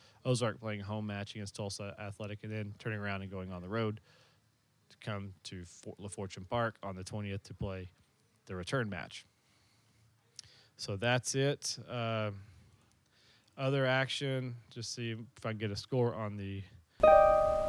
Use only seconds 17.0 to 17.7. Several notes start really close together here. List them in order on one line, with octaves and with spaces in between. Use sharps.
D#5 G5 D5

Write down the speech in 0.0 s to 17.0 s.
Ozark playing a home match against Tulsa Athletic and then turning around and going on the road to come to Fort La Fortune Park on the 20th to play the return match. So, that's it. Uh, other action, just see if I can get a score on the